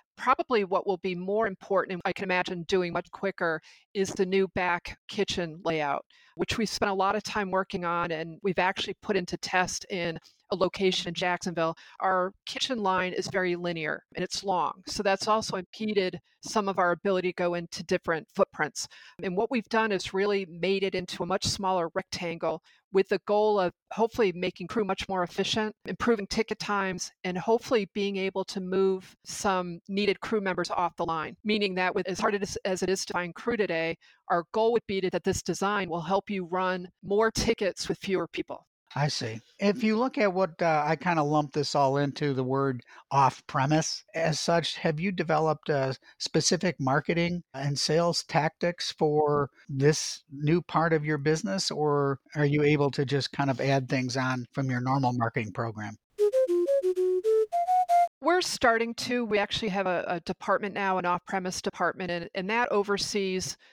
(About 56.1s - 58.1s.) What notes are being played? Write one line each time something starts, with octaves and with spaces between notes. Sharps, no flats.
G#4
C5
F4
C#5
F#4
F#4
A4
F5
F#5
F5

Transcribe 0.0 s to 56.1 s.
probably what will be more important, and I can imagine doing much quicker, is the new back kitchen layout, which we spent a lot of time working on and we've actually put into test in a location in Jacksonville. Our kitchen line is very linear and it's long. So that's also impeded some of our ability to go into different footprints. And what we've done is really made it into a much smaller rectangle with the goal of hopefully making crew much more efficient, improving ticket times, and hopefully being able to move some needed crew members off the line. Meaning that with as hard as it is to find crew today, our goal would be that this design will help you run more tickets with fewer people. I see. If you look at what uh, I kind of lump this all into the word off premise as such, have you developed uh, specific marketing and sales tactics for this new part of your business, or are you able to just kind of add things on from your normal marketing program?